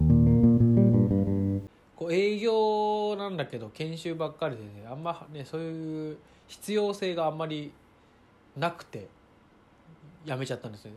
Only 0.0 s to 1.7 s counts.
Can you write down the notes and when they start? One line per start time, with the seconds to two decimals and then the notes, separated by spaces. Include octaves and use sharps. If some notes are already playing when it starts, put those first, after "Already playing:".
Already playing: D#2
0.10 A#2
0.27 A#3
0.43 A#2
0.60 A#2
0.77 G3
0.94 G2
1.11 G2
1.27 G2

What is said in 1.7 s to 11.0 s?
こう営業なんだけど研修ばっかりでねあんまねそういう必要性があんまりなくてやめちゃったんですね。